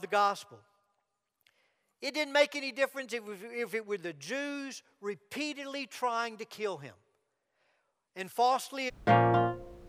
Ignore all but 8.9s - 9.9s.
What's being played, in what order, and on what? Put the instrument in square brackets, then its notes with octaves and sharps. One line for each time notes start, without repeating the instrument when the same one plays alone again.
[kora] A#2 F3 A#3 C#4
F4